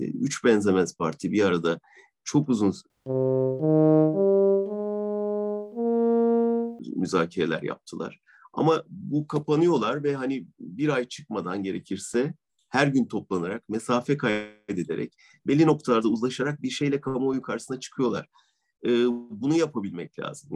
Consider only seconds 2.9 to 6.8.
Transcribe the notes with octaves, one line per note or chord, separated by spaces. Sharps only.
C3
D#3
G3
G#3
A#3